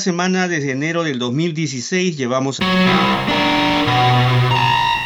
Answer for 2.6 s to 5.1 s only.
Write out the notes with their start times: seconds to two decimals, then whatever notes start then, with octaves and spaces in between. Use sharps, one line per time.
2.62 F#3
2.86 C2
3.29 D4 A#4
3.87 B2
4.51 A5 A#5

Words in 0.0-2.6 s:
semana desde enero del 2016 llevamos